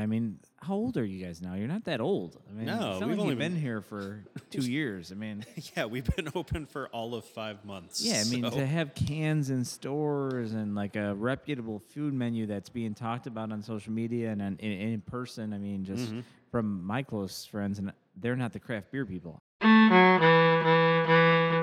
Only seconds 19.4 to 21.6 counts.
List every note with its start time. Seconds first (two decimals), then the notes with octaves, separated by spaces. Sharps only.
19.62 A3
19.92 F#3
20.20 E3
20.64 E3
21.07 E3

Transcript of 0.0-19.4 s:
I mean, how old are you guys now? You're not that old. I mean, No, it's not we've like only you've been been- here for two years. I mean, yeah, we've been open for all of five months. yeah, I mean so- to have cans in stores and like a reputable food menu that's being talked about on social media and on, in, in person. I mean, just Mm-hmm. from my close friends, and they're not the craft beer people.